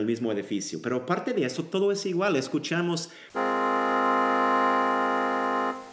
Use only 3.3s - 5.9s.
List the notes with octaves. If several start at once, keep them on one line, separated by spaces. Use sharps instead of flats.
G#3 C4 F4 G#4 A#4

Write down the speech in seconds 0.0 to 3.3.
mismo edificio, pero aparte de eso todo es igual. Escuchamos